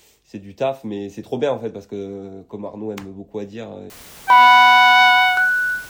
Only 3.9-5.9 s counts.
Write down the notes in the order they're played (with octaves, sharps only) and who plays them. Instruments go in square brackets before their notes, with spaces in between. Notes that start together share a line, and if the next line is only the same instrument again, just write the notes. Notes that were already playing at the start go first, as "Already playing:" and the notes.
[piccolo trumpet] F#5 [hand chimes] B5
[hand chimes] F#6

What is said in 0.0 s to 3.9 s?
c'est du taf, mais c'est trop bien en fait parce que comme Arnaud aime beaucoup à dire,